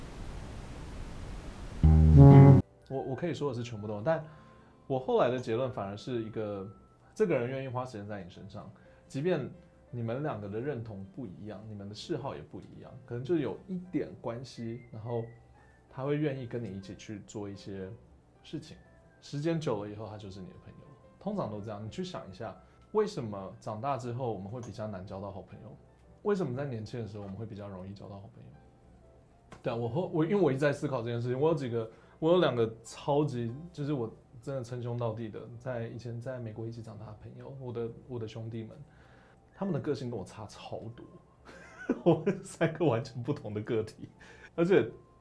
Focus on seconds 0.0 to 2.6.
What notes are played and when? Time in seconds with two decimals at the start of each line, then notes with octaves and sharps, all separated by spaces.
1.83 D#2
2.13 C#3
2.31 G2 C3 F#3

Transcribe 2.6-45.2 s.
我我可以说的是全部都有，但我后来的结论反而是一个。这个人愿意花时间在你身上，即便你们两个的认同不一样，你们的嗜好也不一样，可能就有一点关系，然后他会愿意跟你一起去做一些事情。时间久了以后，他就是你的朋友。通常都这样。你去想一下，为什么长大之后我们会比较难交到好朋友？为什么在年轻的时候我们会比较容易交到好朋友？对啊，我和我因为我一直在思考这件事情。我有几个，我有两个超级，就是我。真的称兄道弟的，在以前在美国一起长大的朋友，我的我的兄弟们，他们的个性跟我差超多，我们三个完全不同的个体，而且